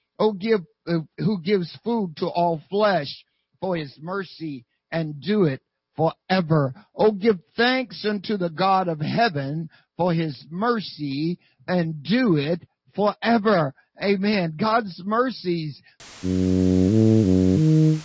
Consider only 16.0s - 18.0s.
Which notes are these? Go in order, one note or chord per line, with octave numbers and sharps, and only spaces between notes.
F#2
A2
F#2
D#3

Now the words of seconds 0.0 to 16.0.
Oh, give, uh, who gives food to all flesh for his mercy and do it forever. Oh, give thanks unto the God of heaven for his mercy and do it forever. Amen. God's mercies